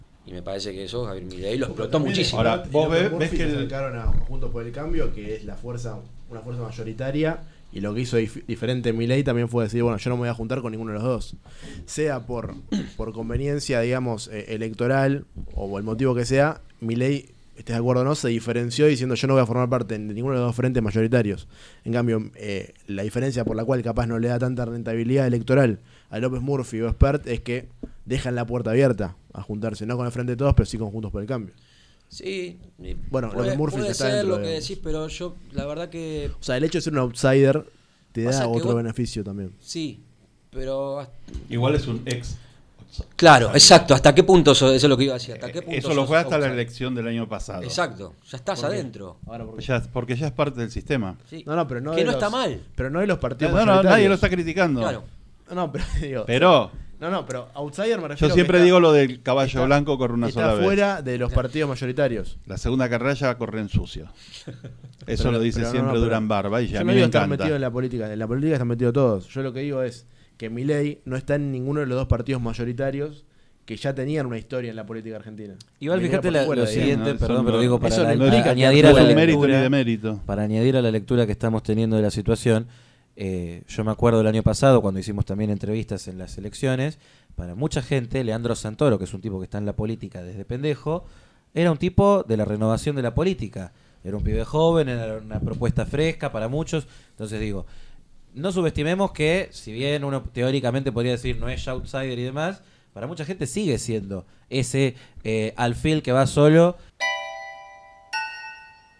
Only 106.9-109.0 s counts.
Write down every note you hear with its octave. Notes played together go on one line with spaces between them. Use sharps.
D5 E5 G5 B5 B6
A5 F#6 A#6 F7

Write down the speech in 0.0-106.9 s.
Y me parece que eso Javier Milei lo explotó También, muchísimo. Ahora, vos ves- ves que el- acercaron a Juntos por el Cambio, que es la fuerza, una fuerza mayoritaria, y lo que hizo dif- diferente Milei también fue decir, bueno, yo no me voy a juntar con ninguno de los dos. Sea por, por conveniencia, digamos, eh, electoral, o por el motivo que sea, Milei, estés de acuerdo o no, se diferenció diciendo yo no voy a formar parte de ninguno de los dos frentes mayoritarios. En cambio, eh, la diferencia por la cual capaz no le da tanta rentabilidad electoral a López Murphy o Spert es que dejan la puerta abierta a juntarse, no con el frente de todos, pero sí con Juntos por el Cambio. Sí, Bueno, puede, López Murphy puede está ser lo que de- decís, pero yo la verdad que O sea, el hecho de ser un outsider te da otro vos- beneficio también. sí, pero Igual es un ex Claro, exacto. ¿Hasta qué punto eso, eso es lo que iba a decir? ¿Hasta qué punto Eso lo fue hasta la elección del año pasado. Exacto, ya estás adentro. Ahora, porque- Ya- porque ya es parte del sistema. Sí. No, no, pero no que no los- está mal. Pero no de los No, partidos no, nadie lo está criticando. Claro. No, pero digo. Pero No, no, pero outsider me refiero yo que siempre está- digo lo del caballo está- blanco corre una está sola vez. fuera de los partidos mayoritarios. La segunda carrera ya corre en sucio. Eso Pero- lo dice no, siempre no, Durán Barba y Yo a mí me digo estar encanta. metido en la política. En la política están metidos todos. Yo lo que digo es que Milei no está en ninguno de los dos partidos mayoritarios que ya tenían una historia en la política argentina. Igual fíjate la- fuera, lo digamos. siguiente, no, perdón, pero digo para, no la- para añadir a la lectura, de mérito. para añadir a la lectura que estamos teniendo de la situación, eh, yo me acuerdo el año pasado cuando hicimos también entrevistas en las elecciones, para mucha gente, Leandro Santoro, que es un tipo que está en la política desde pendejo, era un tipo de la renovación de la política. Era un pibe joven, era una propuesta fresca para muchos. Entonces digo, no subestimemos que, si bien uno teóricamente podría decir no es outsider y demás, para mucha gente sigue siendo ese eh, alfil que va solo